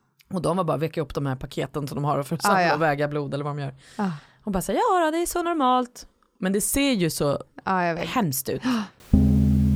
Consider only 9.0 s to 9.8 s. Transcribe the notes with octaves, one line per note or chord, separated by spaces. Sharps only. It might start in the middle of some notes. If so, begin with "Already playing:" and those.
D#2 C#3 G#3 C4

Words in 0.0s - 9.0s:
och de var bara vecka upp de här paketen som de har för att samla Ah, ja. och väga blod eller vad de gör. ah, Och bara säger ja då, det är så normalt. Men det ser ju så ah, hemskt ut.